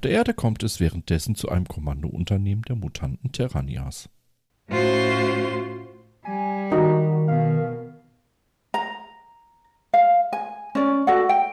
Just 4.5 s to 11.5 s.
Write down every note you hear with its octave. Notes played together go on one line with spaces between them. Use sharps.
A2 C#4 F4 F#4 C5 C6
G3 G#5
D#3 D#4 F#4
B2 F5
A#5
F5
G#5
C#4 D5
F#4 A4 D5 F#5
G5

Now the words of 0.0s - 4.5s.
der Erde kommt es währenddessen zu einem Kommandounternehmen der Mutanten Terranias.